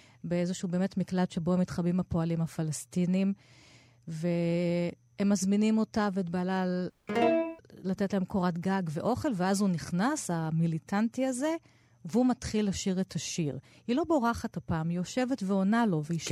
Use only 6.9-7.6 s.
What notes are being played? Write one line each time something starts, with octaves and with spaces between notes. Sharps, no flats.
G#3
A#3
E4